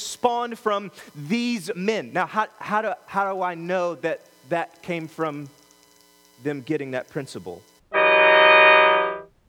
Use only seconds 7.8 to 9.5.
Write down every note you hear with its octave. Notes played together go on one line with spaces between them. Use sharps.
E3 F#3 G4 D#5